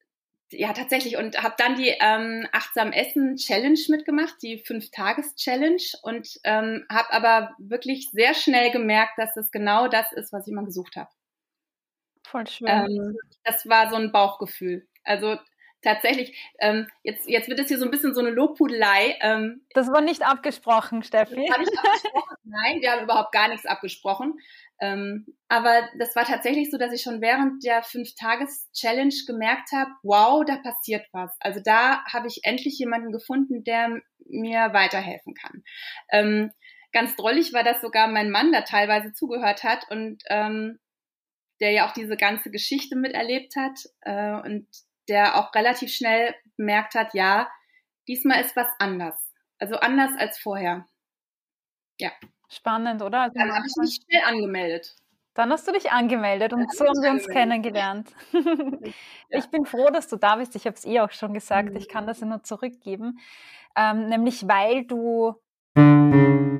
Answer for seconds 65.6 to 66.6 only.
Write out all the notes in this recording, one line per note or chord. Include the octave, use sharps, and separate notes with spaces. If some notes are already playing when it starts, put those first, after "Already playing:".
D3
C#3